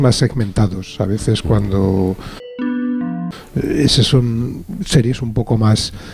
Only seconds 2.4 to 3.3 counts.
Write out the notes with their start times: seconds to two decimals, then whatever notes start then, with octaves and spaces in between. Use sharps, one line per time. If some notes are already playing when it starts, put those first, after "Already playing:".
Already playing: B4
2.59 B3 D4
3.01 F3